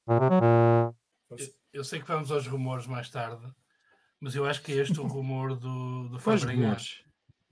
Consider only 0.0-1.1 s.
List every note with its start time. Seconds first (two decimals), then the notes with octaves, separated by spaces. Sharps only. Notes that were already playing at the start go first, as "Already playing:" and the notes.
0.09 A#2
0.20 C3
0.30 F#3
0.41 A#2